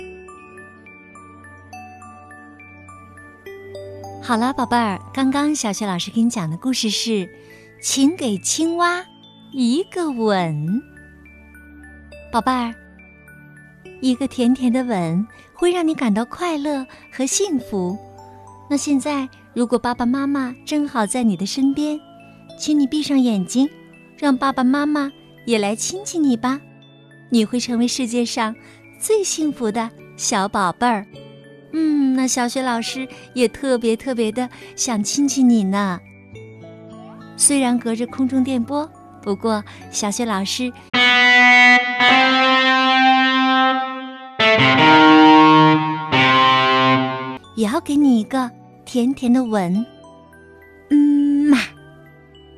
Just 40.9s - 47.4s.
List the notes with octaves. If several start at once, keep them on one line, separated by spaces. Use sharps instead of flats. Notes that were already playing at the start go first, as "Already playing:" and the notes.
B3
B3
C4
A3
C3
D#3
C3